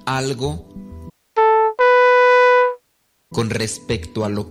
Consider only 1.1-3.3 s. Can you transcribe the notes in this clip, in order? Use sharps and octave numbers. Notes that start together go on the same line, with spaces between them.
A4
B4